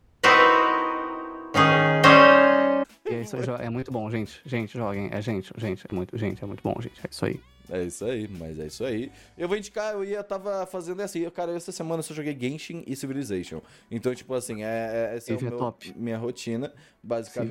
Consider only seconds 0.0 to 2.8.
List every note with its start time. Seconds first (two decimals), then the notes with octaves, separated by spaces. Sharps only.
0.23 C4 D#4 E4 F#4 A#4 B4
1.54 D#3 C#4 D#4 G#4
2.03 G3 C#4 D#4 C5 C#5 D#5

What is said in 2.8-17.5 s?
E é isso é muito bom, gente. Gente, joguem. É gente, gente, é muito, gente, é muito bom, gente. É isso aí. É isso aí, mas é isso aí. Eu vou indicar, eu ia, tava fazendo assim, eu, cara, essa semana eu só joguei Genshin e Civilization. Então, tipo assim, é, é, essa é, é meu- top. minha rotina, basicamente.